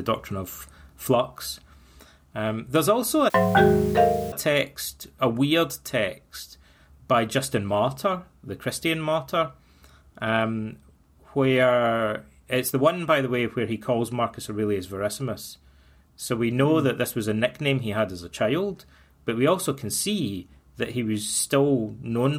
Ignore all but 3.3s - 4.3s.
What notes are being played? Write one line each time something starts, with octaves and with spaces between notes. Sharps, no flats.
G#2 F#3 C5 E5 C6
D#2 D#3 G#3 F#4 G#4 G6
A4 A#4 D#5 F5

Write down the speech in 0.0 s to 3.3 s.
doctrine of flux. Um, there's also a